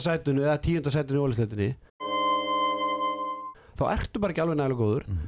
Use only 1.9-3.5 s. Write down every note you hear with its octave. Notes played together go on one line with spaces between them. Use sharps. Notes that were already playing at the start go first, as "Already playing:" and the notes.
G#2 D3 C6